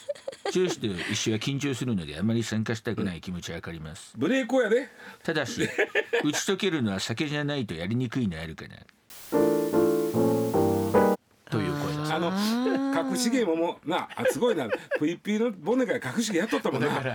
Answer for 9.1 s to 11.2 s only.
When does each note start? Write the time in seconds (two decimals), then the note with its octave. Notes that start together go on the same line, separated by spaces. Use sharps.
9.32 E3 A3 D4 F4 A#4
9.72 E3 A3 D4 F4
10.13 A#2 F3 A3 C#4
10.54 G2 E3 G3 A#3
10.94 G3 A#3 D#4 G#4 B4